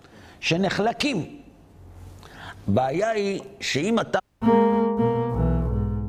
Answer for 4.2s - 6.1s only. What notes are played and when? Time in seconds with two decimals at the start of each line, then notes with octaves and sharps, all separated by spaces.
4.43 G#3 A#3
4.98 B2 A#3
5.31 B1 E3
5.70 G#2